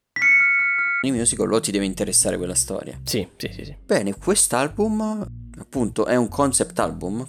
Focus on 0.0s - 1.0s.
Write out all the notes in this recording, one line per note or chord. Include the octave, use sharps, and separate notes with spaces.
B6
F6 C#7
F6
F6
F6